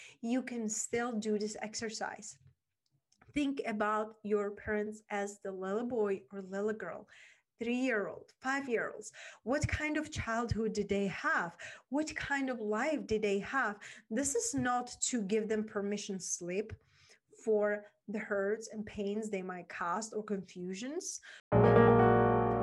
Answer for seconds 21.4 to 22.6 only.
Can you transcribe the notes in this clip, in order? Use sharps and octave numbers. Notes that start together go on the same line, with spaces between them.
A#1 A#2 F#3 G#3
A#3
A#3
A#3
F#4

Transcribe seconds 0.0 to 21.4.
you can still do this exercise. Think about your parents as the little boy or little girl three year old, five year olds. What kind of childhood did they have? What kind of life did they have? This is not to give them permission slip for the hurts and pains they might cause or confusions